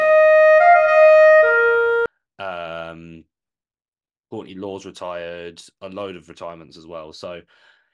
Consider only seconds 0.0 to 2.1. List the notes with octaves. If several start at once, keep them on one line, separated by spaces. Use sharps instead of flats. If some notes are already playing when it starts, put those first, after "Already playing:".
Already playing: D#5
F5
D#5
D#5
A#4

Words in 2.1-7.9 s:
Um, Courtney Law's retired. A load of retirements as well. So